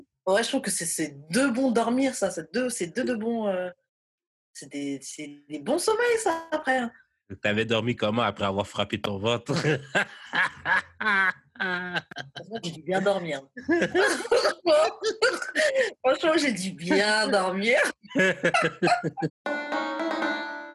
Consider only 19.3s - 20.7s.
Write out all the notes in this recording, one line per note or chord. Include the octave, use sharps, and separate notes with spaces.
D4
C#4 D#4
E4
D#4
D4 E4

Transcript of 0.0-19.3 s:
ouais, je trouve que c'est- deux bons dormir, ça. C'est deux, deux de bons. euh, c'est des, des bons sommeils, ça, après. hein. T'avais dormi comment après avoir frappé ton ventre? Franchement, j'ai dû bien dormir. Franchement, j'ai dû bien dormir.